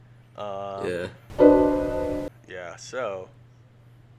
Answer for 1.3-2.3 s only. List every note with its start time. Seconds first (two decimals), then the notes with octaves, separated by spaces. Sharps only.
1.39 D4 F#4 B4 C5 D#5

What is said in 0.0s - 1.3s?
Um, yeah.